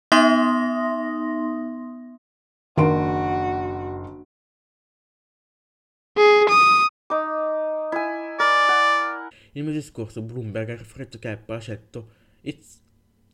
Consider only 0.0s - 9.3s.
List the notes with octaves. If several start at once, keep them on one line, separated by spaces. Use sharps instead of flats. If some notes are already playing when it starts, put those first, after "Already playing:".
B3 D#4 E5 C6 D#6 A#6
F#1 D#3 D4 F#4 C6 D7
G#4
D#6
D#4 D6
E4 G#5
A#4 D5
F#5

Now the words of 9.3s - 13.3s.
Il mese scorso Bloomberg ha riferito che Apple ha scelto It's